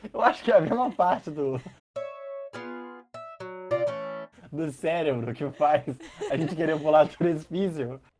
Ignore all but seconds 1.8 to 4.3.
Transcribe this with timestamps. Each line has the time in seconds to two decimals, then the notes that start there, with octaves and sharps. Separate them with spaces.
1.96 C#5 E5
2.53 B3 F4 G#4
3.14 E5
3.40 F#3
3.71 C3 F4 D5 A#5
3.87 E3 A3 C#4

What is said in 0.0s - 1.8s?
Eu acho que é a mesma parte do,